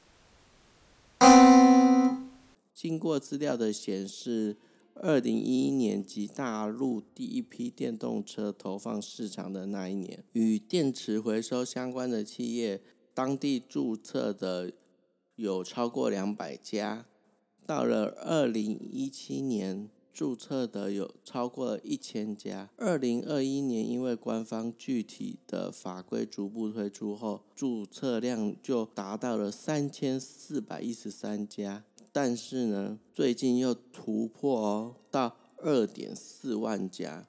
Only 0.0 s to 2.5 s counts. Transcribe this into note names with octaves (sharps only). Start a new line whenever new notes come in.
B3 C4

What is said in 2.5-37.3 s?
经过资料的显示，二零一一年即大陆第一批电动车投放市场的那一年，与电池回收相关的企业，当地注册的有超过两百家。到了二零一七年，注册的有超过了一千家。二零二一年，因为官方具体的法规逐步推出后，注册量就达到了三千四百一十三家。但是呢，最近又突破哦，到二点四万家。